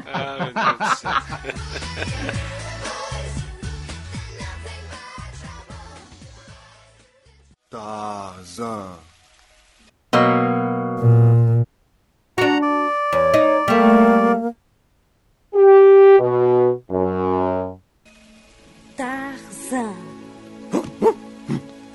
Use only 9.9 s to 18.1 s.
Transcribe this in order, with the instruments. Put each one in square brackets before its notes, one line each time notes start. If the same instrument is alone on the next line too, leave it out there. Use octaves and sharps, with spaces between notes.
[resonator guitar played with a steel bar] B2 F#3 A#3
[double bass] A#2
[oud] D4 F#4 [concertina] F#5 A#5
[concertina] D5
[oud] E2 [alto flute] C#5
[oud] D#4
[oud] G3 A3 [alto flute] A#3
[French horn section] G4
B2
F#2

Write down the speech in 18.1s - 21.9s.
Tarzan.